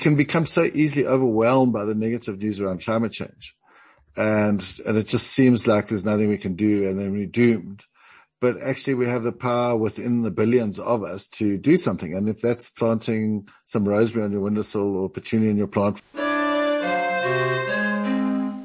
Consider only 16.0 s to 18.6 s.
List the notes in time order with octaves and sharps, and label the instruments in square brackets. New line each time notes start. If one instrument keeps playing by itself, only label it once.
[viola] D4 D5 [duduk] E4 [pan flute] C#5
[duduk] F#3 [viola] C5 [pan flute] F5
[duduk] C3 [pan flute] F#4
[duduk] G#3 [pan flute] C#5
[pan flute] C4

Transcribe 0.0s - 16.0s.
can become so easily overwhelmed by the negative news around climate change. And, and it just seems like there's nothing we can do and then we're doomed but actually we have the power within the billions of us to do something. And if that's planting some rosemary on your windowsill or petunia in your plant,